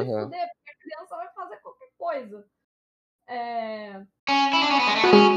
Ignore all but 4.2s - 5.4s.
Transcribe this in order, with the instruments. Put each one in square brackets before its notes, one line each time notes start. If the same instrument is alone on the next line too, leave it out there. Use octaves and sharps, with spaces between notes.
[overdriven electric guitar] C#4
E4
D4
C#4
B3
G#3
A3
[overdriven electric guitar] B3 [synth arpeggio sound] F#4
[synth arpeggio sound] G#3 G#4 [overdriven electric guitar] C#4